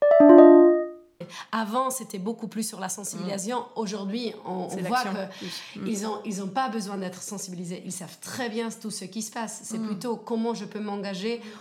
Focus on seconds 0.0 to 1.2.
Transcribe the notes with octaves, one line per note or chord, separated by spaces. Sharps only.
D5
E5
D4
F4
D#5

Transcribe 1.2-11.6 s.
Mm. Avant, c'était beaucoup plus sur la sensibilisation. Aujourd'hui, on, voit l'action, que plus. Mm. ils ont pas besoin d'être sensibilisés. Ils savent très bien tout ce qui se passe. C'est Mm. plutôt comment je peux m'engager